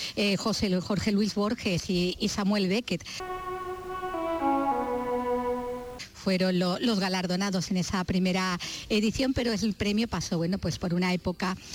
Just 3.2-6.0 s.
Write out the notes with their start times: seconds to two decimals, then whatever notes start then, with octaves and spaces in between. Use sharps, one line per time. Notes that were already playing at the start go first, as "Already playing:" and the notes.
Already playing: F#4
3.85 F#4
4.13 E4
4.43 C#4
4.71 B3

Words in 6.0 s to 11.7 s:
fueron los galardonados en esa primera edición, pero el premio pasó, bueno, pues por una época